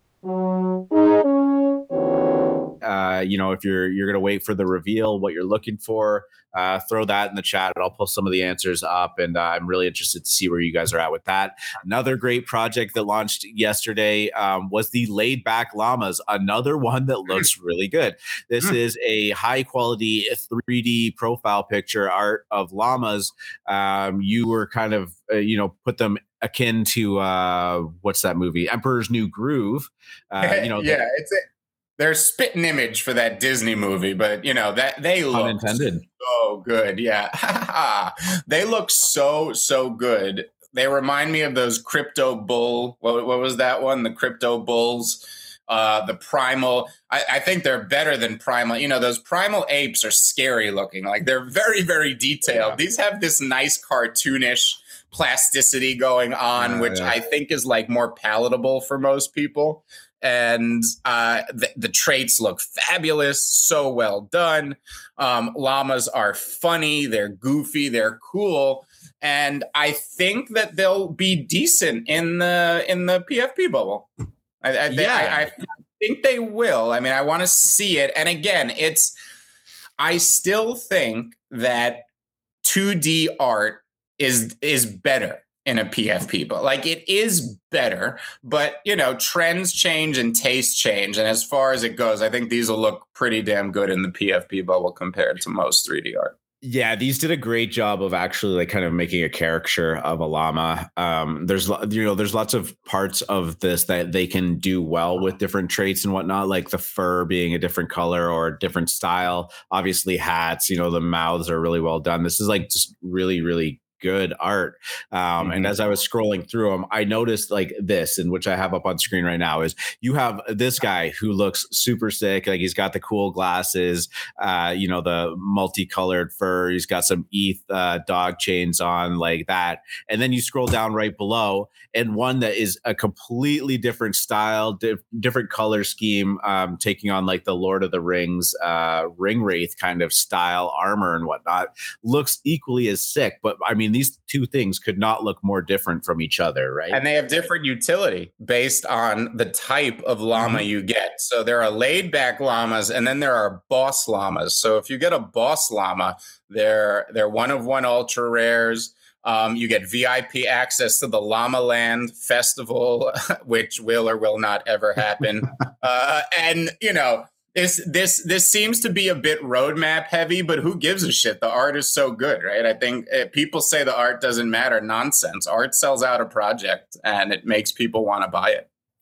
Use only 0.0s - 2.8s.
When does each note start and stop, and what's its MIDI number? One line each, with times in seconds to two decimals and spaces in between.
0.25 0.77 54
0.92 1.21 63
0.92 1.21 68
1.24 1.77 61
1.24 1.77 73
1.92 2.72 39
1.92 2.72 50
1.92 2.72 52
1.92 2.72 60
1.92 2.72 66
1.92 2.72 73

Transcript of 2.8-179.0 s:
Uh, you know, if you're you're gonna wait for the reveal, what you're looking for uh, throw that in the chat and I'll post some of the answers up. And uh, I'm really interested to see where you guys are at with that. Another great project that launched yesterday um, was the Laid Back Llamas, another one that looks really good. This Hmm. is a high quality 3D profile picture art of llamas. Um, you were kind of, uh, you know, put them akin to uh, what's that movie? Emperor's New Groove. Uh, you know, yeah, it's a, they're a spitting image for that Disney movie, but you know that they look intended. so good. Yeah, they look so so good. They remind me of those crypto bull. What, what was that one? The crypto bulls. Uh, the primal. I, I think they're better than primal. You know, those primal apes are scary looking. Like they're very very detailed. Yeah. These have this nice cartoonish plasticity going on, which yeah. I think is like more palatable for most people. And uh, the, the traits look fabulous, so well done. Um, llamas are funny, they're goofy, they're cool, and I think that they'll be decent in the in the PFP bubble. I, I, Yeah. I, I think they will. I mean, I want to see it. And again, it's I still think that 2D art is is better in a PFP, but like it is better. But you know, trends change and tastes change, and as far as it goes, I think these will look pretty damn good in the PFP bubble compared to most 3D art. Yeah, these did a great job of actually like kind of making a caricature of a llama. Um, there's you know there's lots of parts of this that they can do well with different traits and whatnot, like the fur being a different color or a different style. Obviously, hats. You know, the mouths are really well done. This is like just really really good art. Um, And Mhm. as I was scrolling through them, I noticed like this, and which I have up on screen right now, is you have this guy who looks super sick. Like he's got the cool glasses, uh, you know, the multicolored fur. He's got some ETH uh, dog chains on, like that. And then you scroll down right below, and one that is a completely different style, di- different color scheme, um, taking on like the Lord of the Rings uh, ring wraith kind of style armor and whatnot. Looks equally as sick, but I mean, these two things could not look more different from each other, right? And they have different utility based on the type of llama Mm-hmm. you get. So there are laid back llamas and then there are boss llamas. So if you get a boss llama, they're they're one of one ultra rares. Um, you get VIP access to the Llama Land Festival, which will or will not ever happen. uh, and you know, this this this seems to be a bit roadmap heavy, but who gives a shit? The art is so good, right? I think uh, people say the art doesn't matter. Nonsense. Art sells out a project, and it makes people want to buy it.